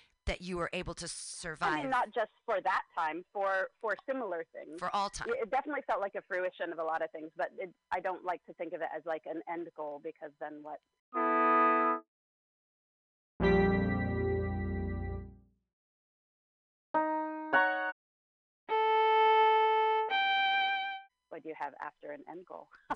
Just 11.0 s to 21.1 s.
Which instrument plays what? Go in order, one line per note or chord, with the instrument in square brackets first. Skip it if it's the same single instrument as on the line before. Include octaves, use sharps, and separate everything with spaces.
[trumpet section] B3 E4 A4 D#6
[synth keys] A#1 F2 G3 G4 B6
[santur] D#4
C#5 F#5 A#5 C#6
[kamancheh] A4
G5